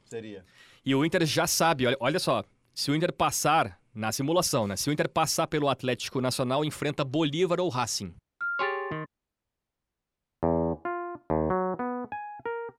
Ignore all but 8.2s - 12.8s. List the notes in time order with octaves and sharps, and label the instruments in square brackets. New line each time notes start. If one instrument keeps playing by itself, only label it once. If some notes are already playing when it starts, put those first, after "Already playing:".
[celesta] F6
[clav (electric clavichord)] G4 G#4 C#5 [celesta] C6 A6
[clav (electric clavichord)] D#3
E2
F4
D#2
F#3
B3
G#5
A#4